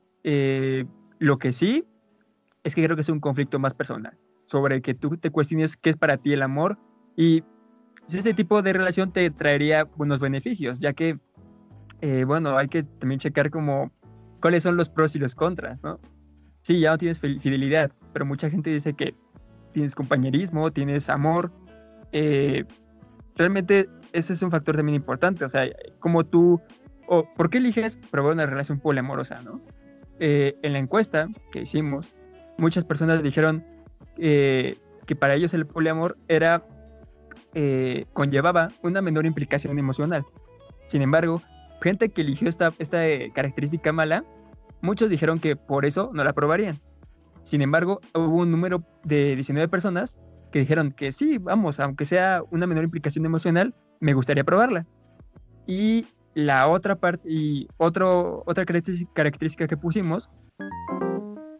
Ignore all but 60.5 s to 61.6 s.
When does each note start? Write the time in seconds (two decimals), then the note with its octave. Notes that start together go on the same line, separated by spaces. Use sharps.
60.60 G3 D4 G#6
60.71 F2 A#5
60.88 F#3 C4 C#4 E4 C6
61.01 F3 G3 C4 G4 A#4
61.17 G#3
61.36 D#4